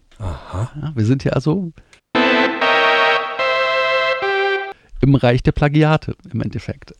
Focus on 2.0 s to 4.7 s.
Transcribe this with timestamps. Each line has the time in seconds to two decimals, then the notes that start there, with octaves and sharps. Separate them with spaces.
2.15 B3 C4 E4 A4
2.61 A#4 C#5 D#5 E5 G5
3.39 C5 E5
4.22 G4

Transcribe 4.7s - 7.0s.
im Reich der Plagiate im Endeffekt.